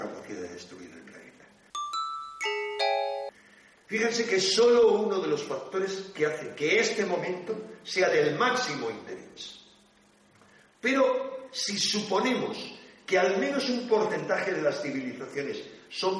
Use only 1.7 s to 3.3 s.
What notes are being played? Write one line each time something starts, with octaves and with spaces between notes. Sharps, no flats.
D6
E6
G#4 A5 B6 C#7
C#5 E5 G5 G#5